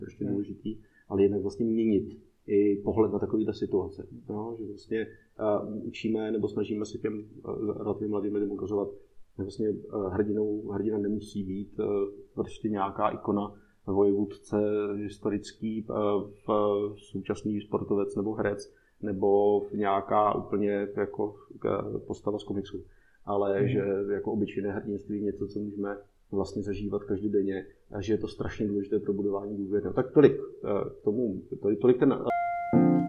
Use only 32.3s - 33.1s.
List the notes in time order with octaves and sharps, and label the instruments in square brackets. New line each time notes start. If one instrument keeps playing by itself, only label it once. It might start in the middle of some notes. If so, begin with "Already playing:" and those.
Already playing: [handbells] F5
[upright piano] D3 F3 C4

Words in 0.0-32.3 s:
strašně hmm. důležitý, ale jednak vlastně měnit i pohled na takovýhle situace. Jo, že vlastně uh, učíme nebo snažíme se těm uh, relativně mladým lidem ukazovat, vlastně eh, hrdinou, hrdina nemusí být eh, prostě nějaká ikona vojevůdce historický, eh, v současný sportovec nebo herec, nebo nějaká úplně jako postava z komiksu. Ale mm. že jako obyčejné hrdinství něco, co můžeme vlastně zažívat každodenně a že je to strašně důležité pro budování důvěry. No, tak tolik k tomu, tolik, ten